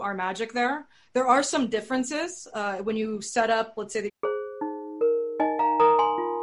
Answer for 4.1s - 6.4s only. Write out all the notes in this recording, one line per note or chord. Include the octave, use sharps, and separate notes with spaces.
G#4 C5
D#4
A#4
D#4 D#5 G#5
F5 A#5
A#4 A#5 D#6
G#5 C6
F4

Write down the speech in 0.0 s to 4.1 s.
our magic there. There are some differences uh, when you set up, let's say that